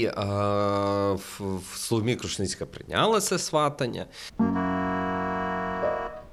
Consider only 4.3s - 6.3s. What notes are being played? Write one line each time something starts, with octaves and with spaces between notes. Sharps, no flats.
F#2 A#3
A#3 E4 F#4
D5 D#5